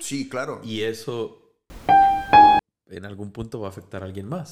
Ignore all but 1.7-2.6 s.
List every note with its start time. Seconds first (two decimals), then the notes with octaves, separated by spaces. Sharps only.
1.89 G5
2.33 G#5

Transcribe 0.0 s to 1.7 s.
Sí, claro. Y eso